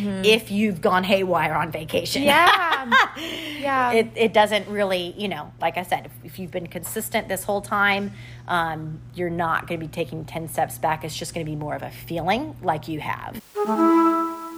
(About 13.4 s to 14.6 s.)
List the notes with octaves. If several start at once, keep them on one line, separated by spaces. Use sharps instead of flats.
G#4
A3
E4